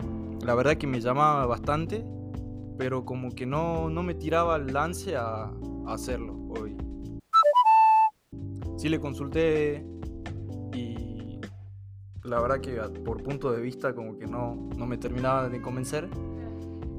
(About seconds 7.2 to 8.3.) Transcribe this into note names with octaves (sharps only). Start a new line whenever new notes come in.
E6
D5
B5
A5